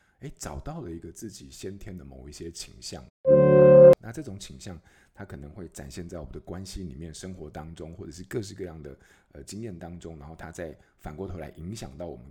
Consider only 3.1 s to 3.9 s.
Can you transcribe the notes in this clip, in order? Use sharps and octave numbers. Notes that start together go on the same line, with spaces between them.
D2 D3 F#3 C5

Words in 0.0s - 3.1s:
诶，找到了一个自己先天的某一些倾向。